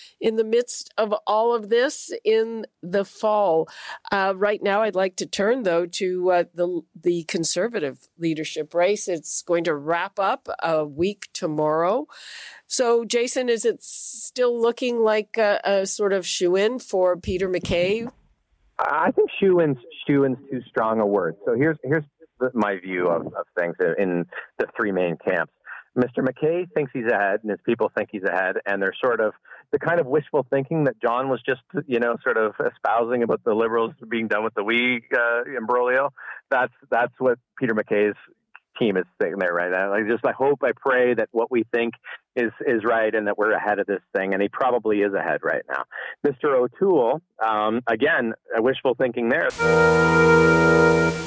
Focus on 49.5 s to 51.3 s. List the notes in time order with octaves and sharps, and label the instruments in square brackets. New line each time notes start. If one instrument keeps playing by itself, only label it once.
[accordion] E2 A#4